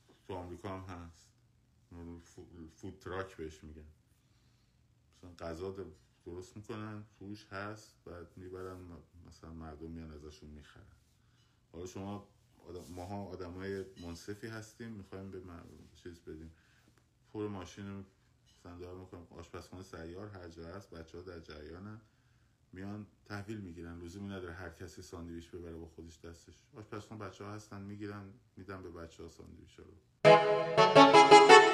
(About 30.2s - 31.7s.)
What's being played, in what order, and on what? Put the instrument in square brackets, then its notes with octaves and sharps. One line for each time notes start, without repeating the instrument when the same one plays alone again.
[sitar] E3 G#3
F#3 A3
A3 C#4
E4 G#4
E4 G#4
F#4 A4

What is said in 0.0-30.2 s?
تو آمریکا هم هست. فود تراک بهش میگن. مثلا غذا درست می‌کنن توش هست بعد می‌برن مثلا مردم میان ازشون می‌خرن. حالا شما آدم ماها آدم های منصفی هستیم می‌خوایم به چیز بدیم. پر ماشین دارم می‌کنم. آشپزخانه سیار هر جا هست بچه ها در جریانن. میان تحویل می‌گیرن. لزومی نداره هر کسی ساندویچ ببره با خودش دستش. آشپزخونه بچه ها هستن می‌گیرن میدن به بچه ها ساندویچ رو.